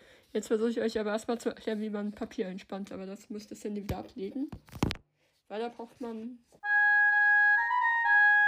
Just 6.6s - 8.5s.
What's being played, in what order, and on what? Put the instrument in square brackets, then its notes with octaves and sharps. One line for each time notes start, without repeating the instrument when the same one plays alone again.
[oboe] G#5
G#5
A#5
B5
A#5
G#5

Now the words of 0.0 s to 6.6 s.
Jetzt versuche ich euch aber erstmal zu erklären, wie man Papier entspannt. Aber das müsst ihr das Handy wieder ablegen. Weil da braucht man